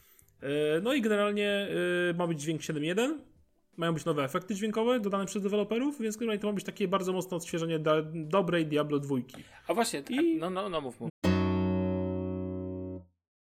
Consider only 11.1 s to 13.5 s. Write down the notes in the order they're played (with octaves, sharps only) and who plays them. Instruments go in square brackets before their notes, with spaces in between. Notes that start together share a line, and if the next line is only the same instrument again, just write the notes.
[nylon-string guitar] F#2 F#3 D#4 C#5 A5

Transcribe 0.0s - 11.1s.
E, no i generalnie e, ma być dźwięk 7.1. Mają być nowe efekty dźwiękowe dodane przez deweloperów, więc generalnie to ma być takie bardzo mocne odświeżenie do, dobrej Diablo 2. A właśnie, I, no, no, no mów, mów.